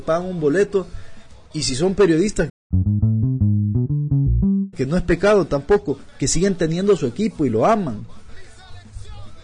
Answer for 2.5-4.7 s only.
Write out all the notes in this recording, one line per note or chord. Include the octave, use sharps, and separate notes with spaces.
F#2
G#2
A2
C3
G#2
B2
D3
C#3
A#1
G3